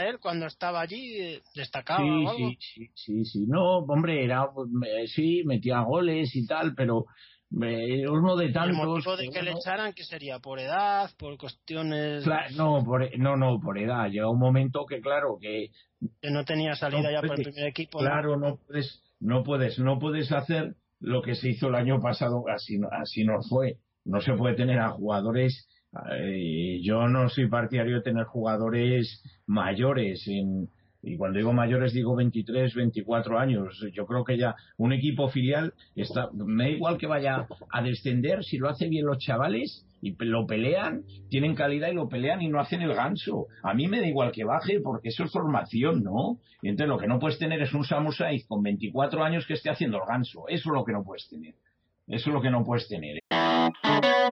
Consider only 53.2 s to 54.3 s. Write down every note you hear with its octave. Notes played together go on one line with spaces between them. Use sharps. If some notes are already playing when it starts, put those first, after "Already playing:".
E2 E3
D#6
D3 G#3 A3 D4 B5
B3 C#5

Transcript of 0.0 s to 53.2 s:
de él cuando estaba allí? ¿Destacaba Sí, o algo? sí, sí, sí, sí. No, hombre, era, eh, sí, metía goles y tal, pero uno de ¿Y el tantos. motivo de que le echaran que sería por edad, por cuestiones no, por, no, no, por edad. Llega un momento que, claro, que que no tenía salida No ya por el puedes, primer equipo? Claro, no puedes, no puedes, no puedes hacer lo que se hizo el año pasado, así, no- así no fue. No se puede tener a jugadores, eh, yo no soy partidario de tener jugadores mayores en, y cuando digo mayores digo 23, 24 años. Yo creo que ya un equipo filial está, me da igual que vaya a descender si lo hace bien los chavales y lo pelean, tienen calidad y lo pelean y no hacen el ganso. A mí me da igual que baje porque eso es formación, ¿no? Y entonces lo que no puedes tener es un Samu Saiz con 24 años que esté haciendo el ganso. Eso es lo que no puedes tener. Eso es lo que no puedes tener.